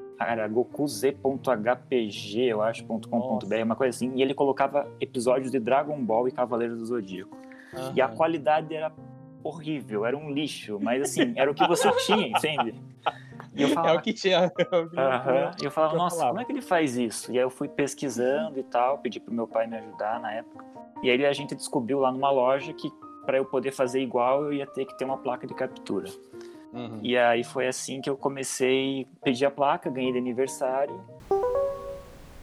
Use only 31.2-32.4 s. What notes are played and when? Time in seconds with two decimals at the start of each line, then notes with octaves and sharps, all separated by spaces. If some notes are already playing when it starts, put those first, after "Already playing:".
31.31 G4
31.43 B4
31.55 C#5